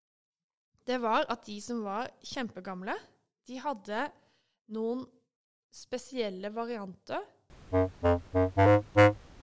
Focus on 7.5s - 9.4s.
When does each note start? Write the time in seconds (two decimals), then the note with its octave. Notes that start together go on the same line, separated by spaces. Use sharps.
7.73 F#2
8.04 F2
8.35 F#2
8.57 G2
8.66 G#2
8.97 G#2